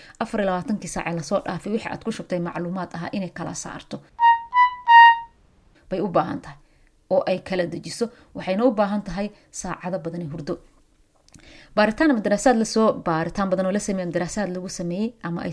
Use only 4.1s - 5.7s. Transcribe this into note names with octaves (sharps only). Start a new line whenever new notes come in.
A#5
B5
A#5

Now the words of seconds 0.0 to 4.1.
Afar labaatankii saace la soo dhaafay wixii aad ku shubtay macluumaad ahaa inay kala saarto